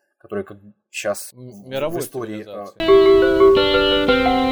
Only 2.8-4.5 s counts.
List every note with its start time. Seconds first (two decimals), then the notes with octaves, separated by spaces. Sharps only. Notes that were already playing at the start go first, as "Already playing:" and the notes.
Already playing: E4
2.88 G4
3.06 G4
3.22 C5
3.40 G4
3.57 D4 B4
3.74 B4
3.91 B4
4.08 C4 B4
4.26 F#5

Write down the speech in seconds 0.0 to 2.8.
которые как сейчас мировой в истории цивилизации.